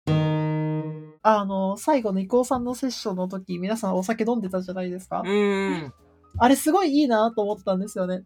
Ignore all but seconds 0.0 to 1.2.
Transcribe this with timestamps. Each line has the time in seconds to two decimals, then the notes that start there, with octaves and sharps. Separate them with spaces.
0.07 D#3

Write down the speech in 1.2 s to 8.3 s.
あの、最後の伊藤さんのセッションの時、皆さんお酒飲んでたじゃないですか。うん。あれすごいいいなと思ったんですよね。